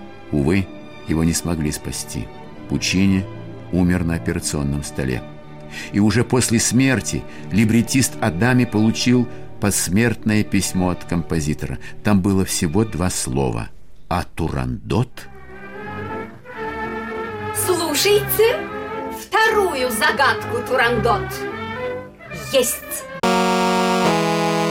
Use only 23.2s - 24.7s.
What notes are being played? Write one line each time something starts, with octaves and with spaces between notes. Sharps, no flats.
F#3 A#3
E3 G#3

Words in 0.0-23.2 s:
Увы, его не смогли спасти. Пучини умер на операционном столе. И уже после смерти либретист Адами получил посмертное письмо от композитора. Там было всего два слова. А Турандот? Слушайте вторую загадку, Турандот. Есть